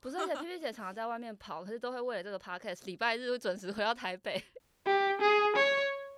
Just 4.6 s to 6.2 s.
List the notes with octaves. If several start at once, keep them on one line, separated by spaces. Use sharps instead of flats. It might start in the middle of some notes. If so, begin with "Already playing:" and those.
G4
G#4
C#5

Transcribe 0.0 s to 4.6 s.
不是，而且 P P 姐常常在外面跑，可是都会为了这个 podcast，礼拜日会准时回到台北，